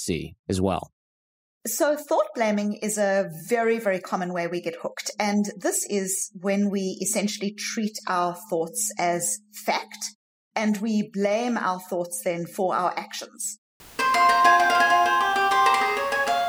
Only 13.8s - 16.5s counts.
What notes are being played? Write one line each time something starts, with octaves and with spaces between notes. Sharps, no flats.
C5 C6
F4 C6
C5 A#5
F4 G#5
F4 G5
F5
C5
G#5
F4
C5
G4
G4
G4 C6
C5 A#5
C6
G#4 A#5
C#5
C#5 G#5
C#5 F5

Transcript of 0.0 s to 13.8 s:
see as well. So thought blaming is a very, very common way we get hooked. And this is when we essentially treat our thoughts as fact and we blame our thoughts then for our actions.